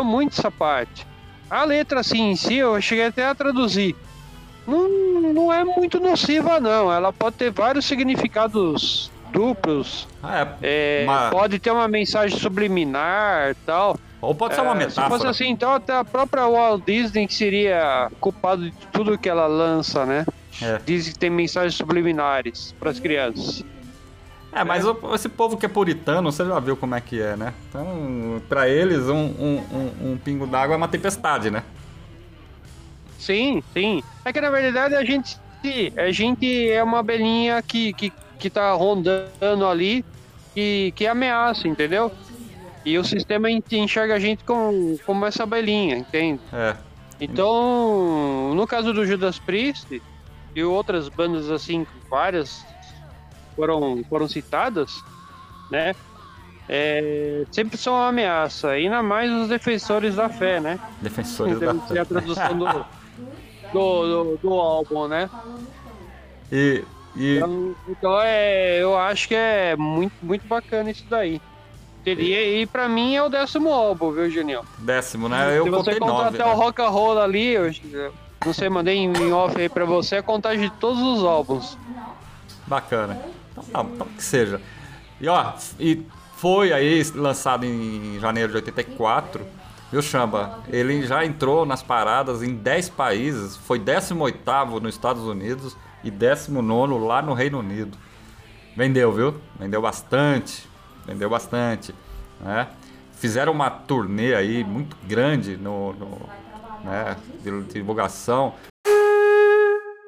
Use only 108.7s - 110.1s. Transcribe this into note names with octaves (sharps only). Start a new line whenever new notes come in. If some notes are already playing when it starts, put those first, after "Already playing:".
G#4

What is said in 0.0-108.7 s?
muito essa parte. A letra assim em si, eu cheguei até a traduzir. Não, não é muito nociva, não. Ela pode ter vários significados duplos. Ah, é, é uma... Pode ter uma mensagem subliminar tal. Ou pode ser uma é, metáfora. Se fosse assim, então até a própria Walt Disney que seria culpado de tudo que ela lança, né? É. Diz que tem mensagens subliminares para as crianças. É, mas é. esse povo que é puritano, você já viu como é que é, né? Então, para eles, um, um, um, um pingo d'água é uma tempestade, né? Sim, sim. É que na verdade a gente, a gente é uma abelhinha que, que, que tá rondando ali e que ameaça, entendeu? E o sistema enxerga a gente como, como essa abelhinha, entende? É. Então, no caso do Judas Priest e outras bandas assim, várias foram, foram citadas, né? É, sempre são uma ameaça, ainda mais os defensores da fé, né? Defensores da fé. a tradução do, do, do, do, álbum, né? E, e... Então, então, é, eu acho que é muito, muito bacana isso daí. Teria, e pra mim é o décimo álbum, viu, Juninho? Décimo, né? Eu Se você contar até né? o rock and roll ali, eu, não sei, mandei em off aí pra você a contagem de todos os álbuns. Bacana. Então, tá, então que seja. E ó, e foi aí lançado em janeiro de 84. Viu, Chamba? Ele já entrou nas paradas em 10 países, foi 18 nos Estados Unidos e 19 lá no Reino Unido. Vendeu, viu? Vendeu bastante vendeu bastante, né? Fizeram uma turnê aí muito grande no, no né, de, divulgação,